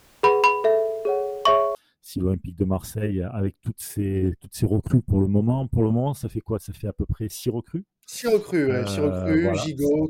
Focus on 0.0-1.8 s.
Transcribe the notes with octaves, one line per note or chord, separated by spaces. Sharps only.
G#4 B4 F#5 B5
B5
A4 E5
G#4 C#5 F#5
G#4 C#5 E5 C#6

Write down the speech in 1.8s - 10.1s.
si l'Olympique de Marseille, avec toutes ces, toutes ces recrues pour le moment, pour le moment, ça fait quoi? Ça fait à peu près six recrues? Six recrues, ouais, six recrues, euh, voilà.